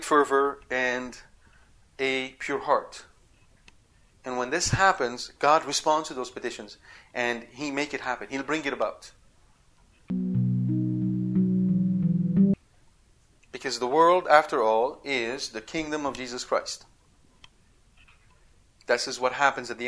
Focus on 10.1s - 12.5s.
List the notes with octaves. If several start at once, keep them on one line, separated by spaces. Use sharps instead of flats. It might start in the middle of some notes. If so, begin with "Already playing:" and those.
Already playing: F#3 B3
B2
D#4
F#3
F#3
E3
E3
G3